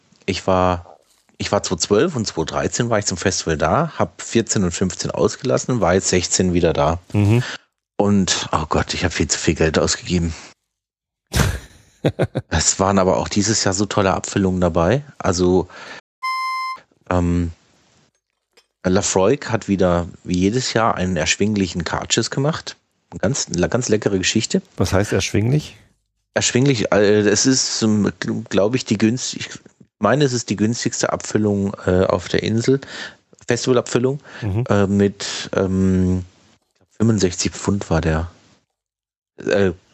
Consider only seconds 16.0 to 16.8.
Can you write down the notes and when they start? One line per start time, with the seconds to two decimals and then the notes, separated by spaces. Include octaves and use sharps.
16.23 C6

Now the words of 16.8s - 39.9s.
ähm, Lafroig hat wieder, wie jedes Jahr, einen erschwinglichen Karches gemacht. Ganz, ganz leckere Geschichte. Was heißt erschwinglich? Erschwinglich, äh, es ist, glaube ich, die günstig, ich meine, es ist die günstigste Abfüllung äh, auf der Insel, Festivalabfüllung, mhm. äh, mit ähm, 65 Pfund war der. Äh,